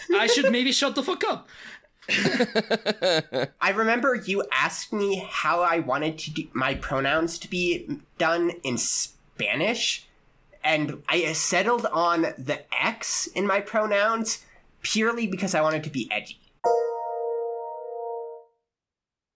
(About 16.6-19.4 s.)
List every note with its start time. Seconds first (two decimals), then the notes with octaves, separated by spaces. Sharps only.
16.64 A#4 B4 D#5 F5 A#5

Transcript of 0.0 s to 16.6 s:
I should maybe shut the fuck up. I remember you asked me how I wanted to do my pronouns to be done in Spanish, and I settled on the X in my pronouns purely because I wanted to be edgy.